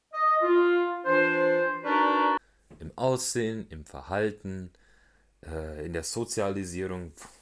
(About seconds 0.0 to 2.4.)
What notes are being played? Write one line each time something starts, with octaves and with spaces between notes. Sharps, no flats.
D#5
F4
E3 D4 F4 C5
D4 D#4 F#4 A#4 B4 D5